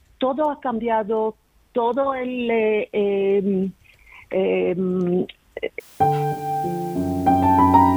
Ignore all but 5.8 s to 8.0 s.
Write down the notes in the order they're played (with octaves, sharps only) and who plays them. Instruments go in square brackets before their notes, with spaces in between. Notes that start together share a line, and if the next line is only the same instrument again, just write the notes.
[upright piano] D3 G5
D3
F3
F#2
F#2 G5
A5
F#2 B5
A#5